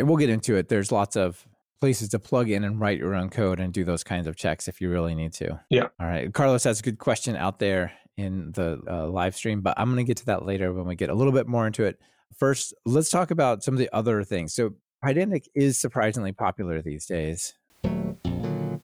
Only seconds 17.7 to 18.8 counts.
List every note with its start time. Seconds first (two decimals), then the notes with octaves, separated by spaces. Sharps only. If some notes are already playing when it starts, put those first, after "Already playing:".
17.84 D#1 F#3 A3
18.24 A#1 F2
18.43 A#2 D3 D#3 F#3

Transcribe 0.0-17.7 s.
We'll get into it. There's lots of places to plug in and write your own code and do those kinds of checks if you really need to. Yeah. All right. Carlos has a good question out there in the uh, live stream, but I'm going to get to that later when we get a little bit more into it. First, let's talk about some of the other things. So Pydantic is surprisingly popular these days,